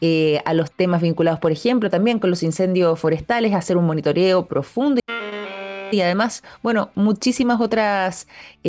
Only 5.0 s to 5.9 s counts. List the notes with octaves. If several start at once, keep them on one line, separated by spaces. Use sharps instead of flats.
A#3
G#3
G#3
G3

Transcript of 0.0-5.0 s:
a los temas vinculados, por ejemplo, también con los incendios forestales, hacer un monitoreo profundo